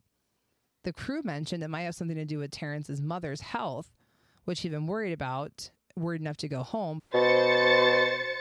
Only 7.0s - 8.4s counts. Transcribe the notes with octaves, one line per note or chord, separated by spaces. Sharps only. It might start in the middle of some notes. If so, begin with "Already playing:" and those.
B2 C5 A6 C#7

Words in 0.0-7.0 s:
The crew mentioned it might have something to do with Terrence's mother's health, which he'd been worried about, worried enough to go home.